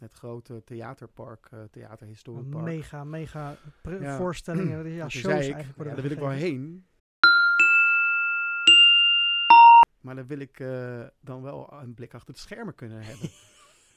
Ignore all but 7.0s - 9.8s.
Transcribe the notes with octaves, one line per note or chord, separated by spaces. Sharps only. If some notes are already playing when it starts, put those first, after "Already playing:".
F6
E7
F7
A#5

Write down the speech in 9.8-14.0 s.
maar dan wil ik uh, dan wel een blik achter de schermen kunnen hebben.